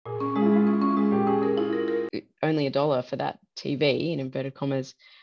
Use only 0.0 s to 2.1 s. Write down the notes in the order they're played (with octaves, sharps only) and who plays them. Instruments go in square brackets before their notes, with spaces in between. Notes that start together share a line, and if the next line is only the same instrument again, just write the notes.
[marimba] A#2 [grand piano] G#4
[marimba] C#4
[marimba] G#3 [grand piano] G#4
[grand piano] F4
E4
[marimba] G#3 [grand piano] F4
[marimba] C#4
C#4
[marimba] G#3 [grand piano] G#4
[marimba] A#2 [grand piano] G4
[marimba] C#4 [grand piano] G#4
[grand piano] G#4 [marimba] A#4
[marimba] E4 [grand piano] F4
[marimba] A#4
A#4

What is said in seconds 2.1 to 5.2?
only a dollar for that TV in inverted commas